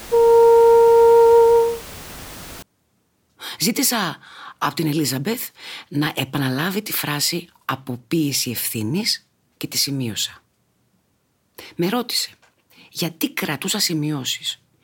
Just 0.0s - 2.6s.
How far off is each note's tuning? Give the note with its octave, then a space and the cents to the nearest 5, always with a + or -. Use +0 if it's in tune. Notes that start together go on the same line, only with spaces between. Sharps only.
A#4 -10